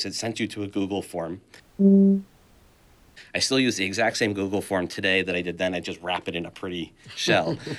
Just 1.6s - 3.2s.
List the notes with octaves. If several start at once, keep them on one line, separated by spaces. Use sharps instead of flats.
G3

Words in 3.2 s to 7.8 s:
I still use the exact same Google form today that I did then. I just wrap it in a pretty shell.